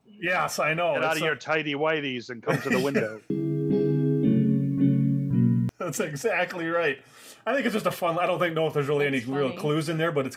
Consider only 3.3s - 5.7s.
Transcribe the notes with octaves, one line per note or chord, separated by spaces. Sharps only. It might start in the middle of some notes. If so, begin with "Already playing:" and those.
Already playing: D3 G3 C4 E4 G#4
D3 G3 C4 E4 G#4
C#3 F#3 A3 C#4
C#3 F#3 A3 C#4
B2 F#3 A#3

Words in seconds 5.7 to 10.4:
That's exactly right. I think it's just a fun. I don't think know if there's really That's any real clues in there, but it's